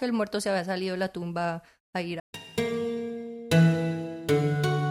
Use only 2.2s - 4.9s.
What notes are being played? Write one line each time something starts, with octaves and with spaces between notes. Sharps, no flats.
A#5
A#3
E3
D3
F#4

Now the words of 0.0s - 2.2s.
que el muerto se había salido de la tumba a ir